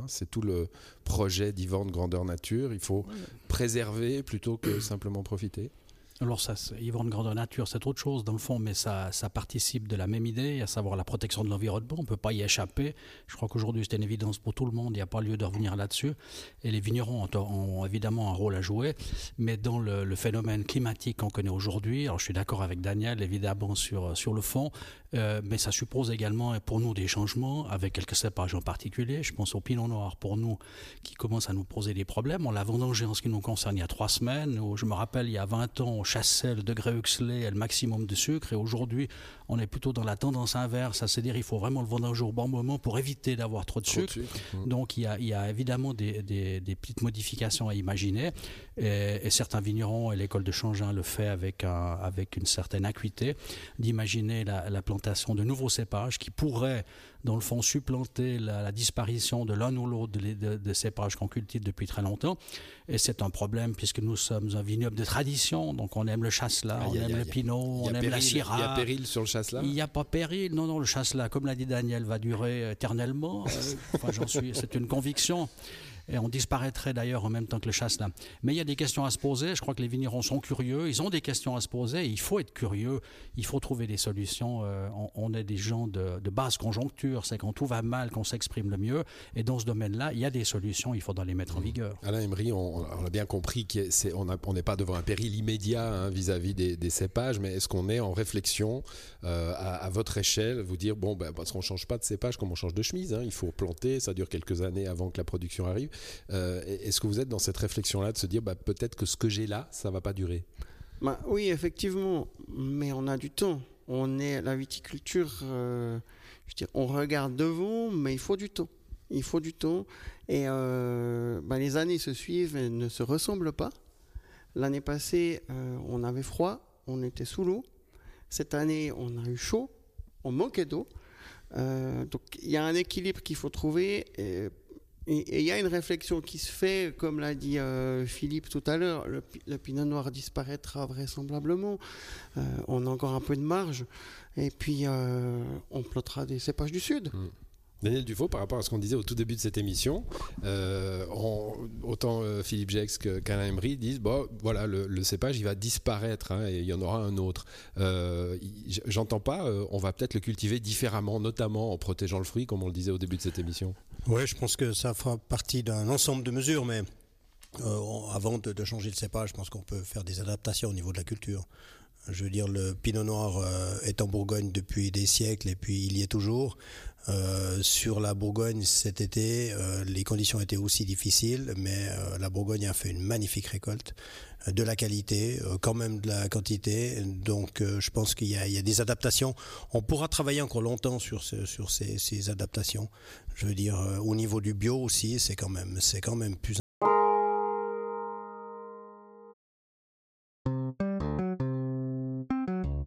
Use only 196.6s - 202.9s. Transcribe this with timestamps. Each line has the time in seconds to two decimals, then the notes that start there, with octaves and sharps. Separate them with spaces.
196.82 G#3 A#4
200.46 C3
200.80 G3
201.00 D2
201.19 F#3
201.40 C3
202.30 C4
202.48 F#3
202.64 C#2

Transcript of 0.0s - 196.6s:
Hein. C'est tout le projet d'Yvonne Grandeur Nature. Il faut préserver plutôt que simplement profiter. Alors ça, vivre de grandeur nature, c'est autre chose dans le fond, mais ça, ça participe de la même idée, à savoir la protection de l'environnement. On ne peut pas y échapper. Je crois qu'aujourd'hui c'est une évidence pour tout le monde. Il n'y a pas lieu de revenir là-dessus. Et les vignerons ont, évidemment un rôle à jouer, mais dans le, phénomène climatique qu'on connaît aujourd'hui, alors je suis d'accord avec Daniel évidemment sur sur le fond, euh, mais ça suppose également pour nous des changements avec quelques cépages en particulier. Je pense au pinot noir pour nous qui commence à nous poser des problèmes. On l'a vendangé en ce qui nous concerne il y a trois semaines. Où, je me rappelle il y a 20 ans chassait le degré Huxley et le maximum de sucre. Et aujourd'hui, on est plutôt dans la tendance inverse, à se dire il faut vraiment le vendanger au bon moment pour éviter d'avoir trop de sucre. Mmh. Donc il y, a, il y a évidemment des, des, des, petites modifications à imaginer. Et, et certains vignerons, et l'école de Changin le fait avec, un, avec une certaine acuité, d'imaginer la, la, plantation de nouveaux cépages qui pourraient, dans le fond, supplanter la, la disparition de l'un ou l'autre des de, de cépages qu'on cultive depuis très longtemps. Et c'est un problème puisque nous sommes un vignoble de tradition, donc on aime le chasse-là, on aime le pinot, on aime la syrah. Il y a péril sur le chasse-là Il n'y a pas péril, non, non, le chasse-là, comme l'a dit Daniel, va durer éternellement. Euh, enfin, j'en suis, c'est une conviction. Et on disparaîtrait d'ailleurs en même temps que le chasse-là. Mais il y a des questions à se poser. Je crois que les vignerons sont curieux. Ils ont des questions à se poser. Il faut être curieux. Il faut trouver des solutions. Euh, on, est des gens de, basse conjoncture. C'est quand tout va mal qu'on s'exprime le mieux. Et dans ce domaine-là, il y a des solutions. Il faudra les mettre en vigueur. Alain Emery, on, a bien compris qu'on n'est pas devant un péril immédiat hein, vis-à-vis des, cépages, mais est-ce qu'on est en réflexion euh, à, votre échelle, vous dire bon, ben, parce qu'on change pas de cépage comme on change de chemise. Hein, il faut planter. Ça dure quelques années avant que la production arrive. Euh, est-ce que vous êtes dans cette réflexion-là de se dire bah, peut-être que ce que j'ai là, ça va pas durer? Bah, Oui, effectivement, mais on a du temps. On est la viticulture, euh, on regarde devant, mais il faut du temps. Il faut du temps. Et euh, bah, les années se suivent et ne se ressemblent pas. L'année passée, on avait froid, on était sous l'eau. Cette année, on a eu chaud, on manquait d'eau. donc il y a un équilibre qu'il faut trouver. Et il y a une réflexion qui se fait, comme l'a dit euh, Philippe tout à l'heure, le, pinot noir disparaîtra vraisemblablement. Euh, on a encore un peu de marge. Et puis, euh, on plotera des cépages du Sud. Mm. Daniel Dufaux, par rapport à ce qu'on disait au tout début de cette émission, euh, autant euh, Philippe Jex qu'Alain Emery disent bon, voilà, le, cépage va disparaître hein, et il y en aura un autre. Euh, j'entends pas, on va peut-être le cultiver différemment, notamment en protégeant le fruit, comme on le disait au début de cette émission. Oui, je pense que ça fera partie d'un ensemble de mesures, mais avant de, changer le cépage, je pense qu'on peut faire des adaptations au niveau de la culture. Je veux dire, le Pinot Noir est en Bourgogne depuis des siècles et puis il y est toujours. Euh, sur la Bourgogne cet été, euh, les conditions étaient aussi difficiles, mais euh, la Bourgogne a fait une magnifique récolte, de la qualité, quand même de la quantité. Donc, je pense qu'il y, y, a des adaptations. On pourra travailler encore longtemps sur, ce, sur ces, ces, adaptations. Je veux dire, au niveau du bio aussi, c'est quand même, c'est quand même plus